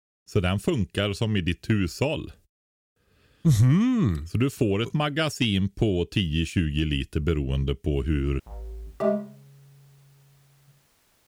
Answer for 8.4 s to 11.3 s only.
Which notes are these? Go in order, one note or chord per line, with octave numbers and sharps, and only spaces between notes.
A1
C#3 G#3 A3 G4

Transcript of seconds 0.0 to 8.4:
Så den funkar som i ditt hushåll. Mhm. Så du får ett magasin på 10-20 liter beroende på hur